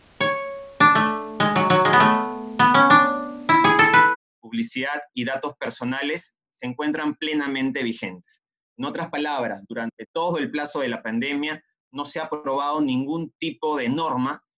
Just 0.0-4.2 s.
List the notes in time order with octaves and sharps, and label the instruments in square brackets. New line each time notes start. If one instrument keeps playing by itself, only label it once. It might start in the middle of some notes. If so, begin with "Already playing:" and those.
[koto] C#5
D4
A3
G#3
F#3
F#3
G#3
B3
A3
B3
C#4
D4
E4
G#4
A4
B4